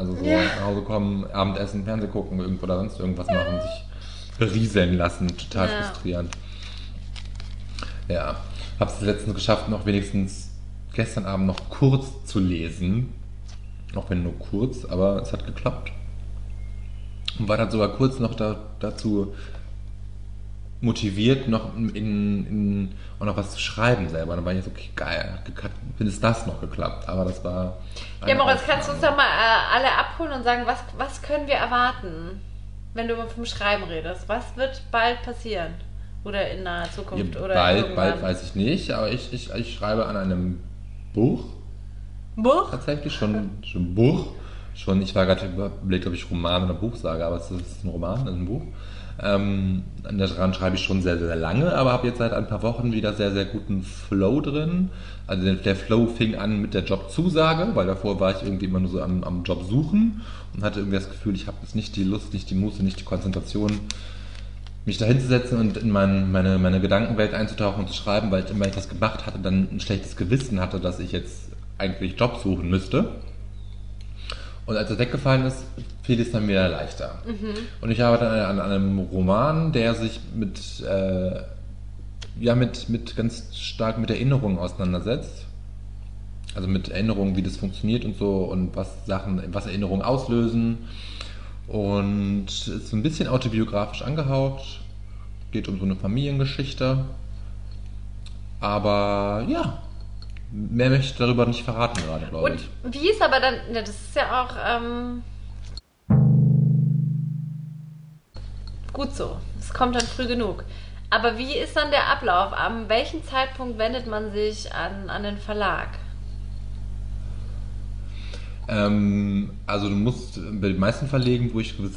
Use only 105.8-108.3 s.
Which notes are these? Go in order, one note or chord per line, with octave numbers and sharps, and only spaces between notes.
C3 D#3 G#3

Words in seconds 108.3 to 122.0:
gut so. Es kommt dann früh genug. Aber wie ist dann der Ablauf? An welchem Zeitpunkt wendet man sich an, an den Verlag? Ähm, also du musst bei den meisten Verlegen, wo ich,